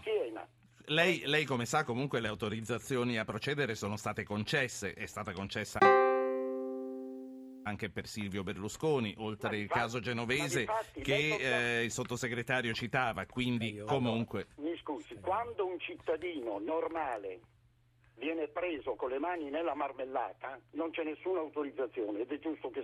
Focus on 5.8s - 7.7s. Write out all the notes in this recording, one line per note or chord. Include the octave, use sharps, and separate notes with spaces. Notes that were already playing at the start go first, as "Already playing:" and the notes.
C4 G4